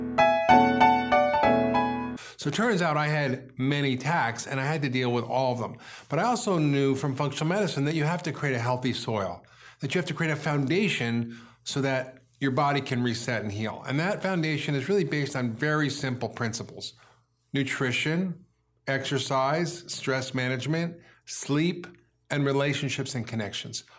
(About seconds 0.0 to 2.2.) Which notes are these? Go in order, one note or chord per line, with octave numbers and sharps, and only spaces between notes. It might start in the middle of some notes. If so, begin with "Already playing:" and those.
Already playing: E2 B2 A3
E5 G#5
E2 B2 A3 C#4 F#5 A5
F#5 A5
D5 F#5
A5
E2 B2 A3 C#4 E5 G#5
G#5 B5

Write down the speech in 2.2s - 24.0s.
So it turns out I had many tacks and I had to deal with all of them. But I also knew from functional medicine that you have to create a healthy soil, that you have to create a foundation so that your body can reset and heal. And that foundation is really based on very simple principles. Nutrition, exercise, stress management, sleep, and relationships and connections.